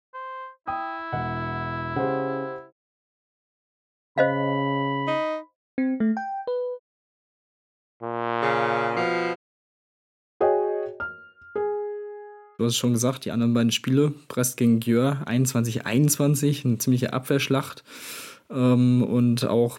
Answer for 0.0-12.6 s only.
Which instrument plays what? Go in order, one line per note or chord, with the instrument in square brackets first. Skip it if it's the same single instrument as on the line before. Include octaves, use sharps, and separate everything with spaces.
[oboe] C5
[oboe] E4 [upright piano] G5 D#6
[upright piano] E1 [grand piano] F#5
[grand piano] C#3 [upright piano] G4 C5 F#5
[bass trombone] C#3 [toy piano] C5 D#5 F5 [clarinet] B5
[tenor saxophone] D#4
[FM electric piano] C4
A3
G5
B4
[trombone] A#2
[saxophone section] C#3
B2 F3
[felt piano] F#4 G#4 C#5 D#5 G5
F6
G#4